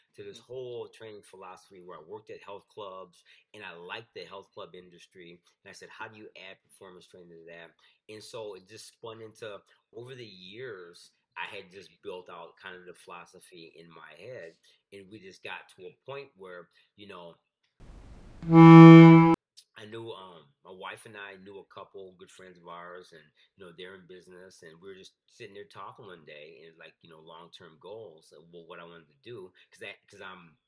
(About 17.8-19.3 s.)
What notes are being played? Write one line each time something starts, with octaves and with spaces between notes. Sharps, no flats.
E3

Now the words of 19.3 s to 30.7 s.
I knew um, my wife and I knew a couple good friends of ours, and you know they're in business, and we were just sitting there talking one day, and like you know long term goals, well, what I wanted to do, because because I'm